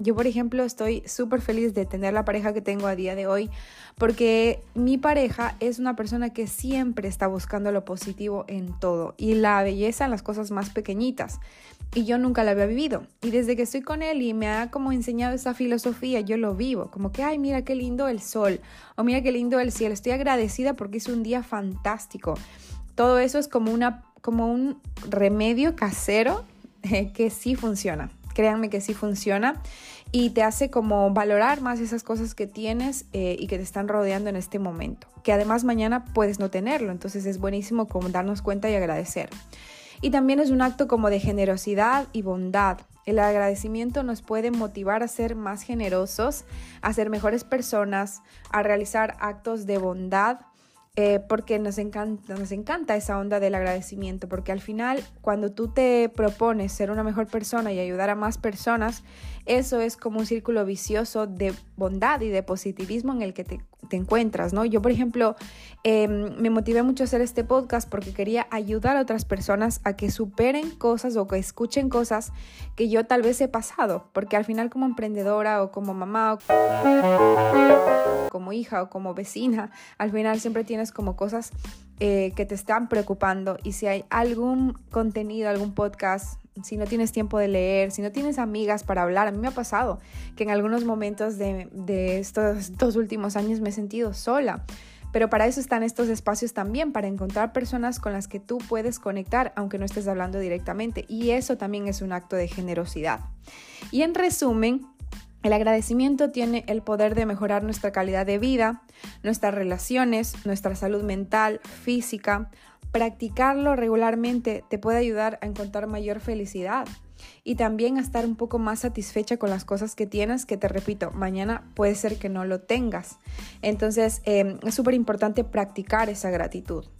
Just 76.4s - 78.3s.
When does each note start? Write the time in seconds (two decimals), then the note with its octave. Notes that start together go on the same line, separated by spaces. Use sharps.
76.49 A2 D#5 F#5
76.67 A2
76.84 C#4
77.01 F#3
77.18 A2 G#5 C6
77.35 A2 F#5 A5
77.52 C#4 G#4 C5
77.69 F#3 A4 C#5
77.87 C4 C5 D#5
78.04 C#2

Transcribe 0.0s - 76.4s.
Yo, por ejemplo, estoy súper feliz de tener la pareja que tengo a día de hoy porque mi pareja es una persona que siempre está buscando lo positivo en todo y la belleza en las cosas más pequeñitas y yo nunca la había vivido. Y desde que estoy con él y me ha como enseñado esa filosofía, yo lo vivo, como que, ay, mira qué lindo el sol, o mira qué lindo el cielo, estoy agradecida porque es un día fantástico. Todo eso es como, una, como un remedio casero eh, que sí funciona, créanme que sí funciona y te hace como valorar más esas cosas que tienes eh, y que te están rodeando en este momento, que además mañana puedes no tenerlo, entonces es buenísimo como darnos cuenta y agradecer. Y también es un acto como de generosidad y bondad. El agradecimiento nos puede motivar a ser más generosos, a ser mejores personas, a realizar actos de bondad eh, porque nos encanta, nos encanta esa onda del agradecimiento, porque al final cuando tú te propones ser una mejor persona y ayudar a más personas, eso es como un círculo vicioso de bondad y de positivismo en el que te, encuentras, ¿no? Yo, por ejemplo, em, me motivé mucho a hacer este podcast porque quería ayudar a otras personas a que superen cosas o que escuchen cosas que yo tal vez he pasado, porque al final como emprendedora o como mamá o